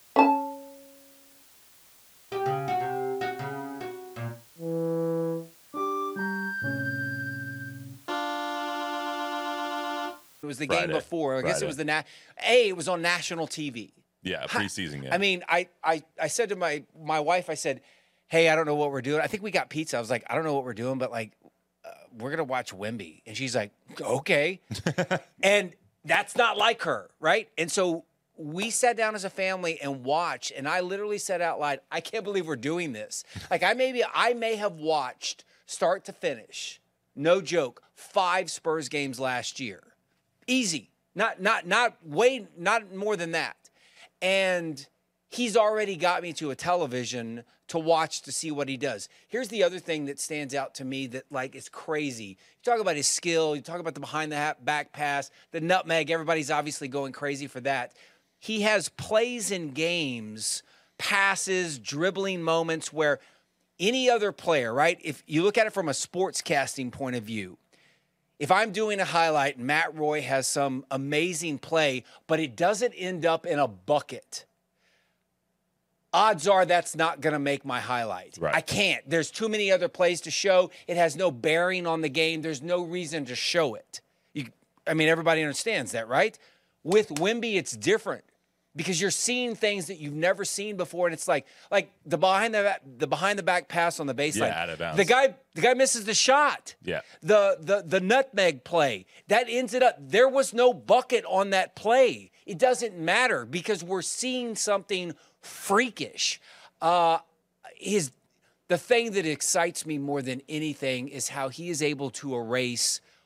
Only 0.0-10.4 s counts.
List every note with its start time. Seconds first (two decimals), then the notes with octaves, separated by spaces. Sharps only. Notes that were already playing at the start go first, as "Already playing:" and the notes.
0.16 C#4 A5
2.32 G4
2.46 C#3
2.68 F#4
2.80 C3
3.21 F#4
3.39 C#3
3.81 F#4
4.16 A#2
4.58 E3
5.74 D4 G4 D6
6.16 G3 A#5 G6
6.62 A2 C3 C#4
8.08 D4 F4